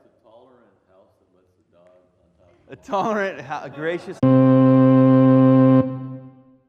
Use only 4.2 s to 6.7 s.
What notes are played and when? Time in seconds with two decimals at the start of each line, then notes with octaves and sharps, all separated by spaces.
4.23 C3 C4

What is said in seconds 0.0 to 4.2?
It's a tolerant house that lets the dog on top of A tolerant, a gracious